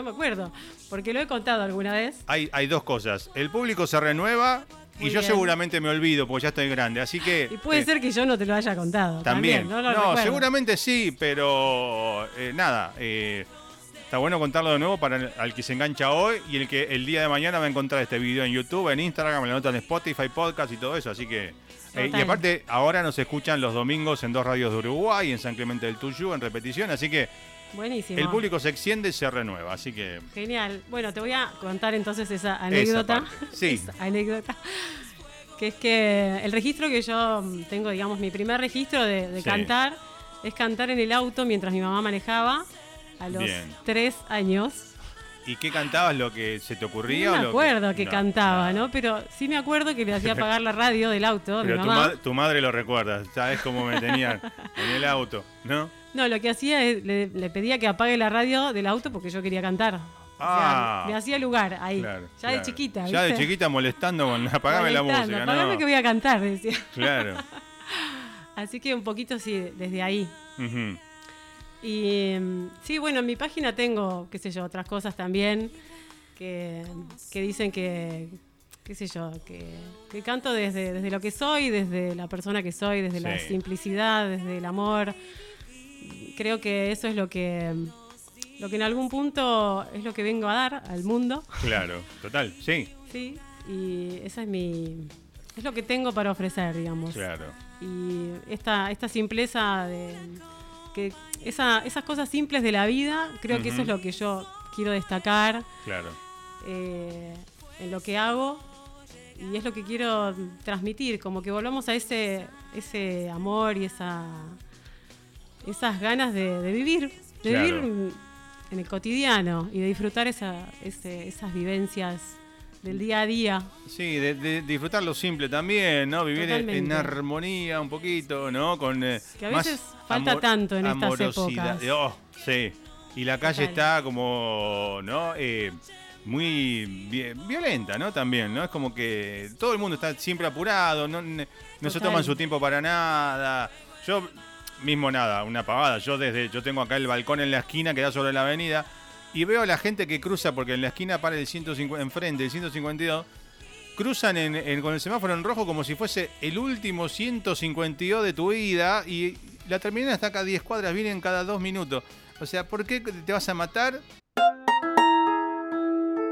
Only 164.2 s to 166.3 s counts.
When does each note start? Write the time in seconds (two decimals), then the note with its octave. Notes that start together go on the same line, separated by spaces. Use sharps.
164.37 C4 F5
164.68 A#5
164.82 E4
164.97 A#5
165.27 G#4
165.72 E4
166.16 A4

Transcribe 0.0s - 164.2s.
me acuerdo, porque lo he contado alguna vez. hay, hay dos cosas. El público se renueva y yo bien. seguramente me olvido porque ya estoy grande. Así que. Y puede eh, ser que yo no te lo haya contado. También. También, no, lo no, recuerdo. seguramente sí, pero eh, nada. eh, está bueno contarlo de nuevo para el, al que se engancha hoy y el que el día de mañana va a encontrar este video en YouTube, en Instagram, en la nota en Spotify, podcast y todo eso. Así que. Eh, y aparte, ahora nos escuchan los domingos en dos radios de Uruguay, en San Clemente del Tuyú, en repetición. Así que Buenísimo. el público se extiende y se renueva. Así que. Genial. Bueno, te voy a contar entonces esa anécdota. sí. Esa anécdota. Que es que el registro que yo tengo, digamos, mi primer registro de, de Sí. cantar es cantar en el auto mientras mi mamá manejaba a los Bien. tres años. ¿Y qué cantabas? ¿Lo que se te ocurría? No o me acuerdo que no, cantaba, no. ¿no? Pero sí me acuerdo que le hacía apagar la radio del auto, mi Pero tu, ma- tu madre lo recuerda, ¿sabes cómo me tenían en el auto? ¿No? No, lo que hacía es, le, le pedía que apague la radio del auto porque yo quería cantar. O Ah. sea, me hacía lugar ahí. Claro, ya de chiquita. Ya de chiquita molestando con apagame la música, Apagame ¿no? que voy a cantar, decía. Claro. Así que un poquito sí, desde ahí. Ujú. Y mm, sí, bueno, en mi página tengo, qué sé yo, otras cosas también que, que dicen que, qué sé yo, que, que canto desde, desde lo que soy, desde la persona que soy, desde la simplicidad, desde el amor. Creo que eso es lo que, lo que en algún punto es lo que vengo a dar al mundo. Claro, total, sí, Sí, y esa es mi. Es lo que tengo para ofrecer, digamos. claro. Y esta, esta simpleza de. Que esa- esas cosas simples de la vida, creo que eso es lo que yo quiero destacar Claro. eh, en lo que hago. Y es lo que quiero transmitir, como que volvamos a ese, ese amor y esa, esas ganas de, de vivir, de Claro. vivir en el cotidiano y de disfrutar esa, ese- esas vivencias del día a día. Sí, de, de disfrutar lo simple también, ¿no? Vivir en, armonía un poquito, ¿no? Con eh, Que a más veces falta tanto en estas amorosidad. épocas. Oh, sí. Y la calle Total. está como, ¿no? Eh, muy vi- violenta, ¿no? También, ¿no? Es como que todo el mundo está siempre apurado, no, no se toman su tiempo para nada. Yo mismo nada, una pavada. Yo desde yo tengo acá el balcón en la esquina que da sobre la avenida y veo a la gente que cruza, porque en la esquina para el 150, enfrente, el 152, cruzan en, en- con el semáforo en rojo como si fuese el último 152 de tu vida y la terminal está cada 10 cuadras, vienen cada 2 minutos. O sea, ¿por qué te vas a matar?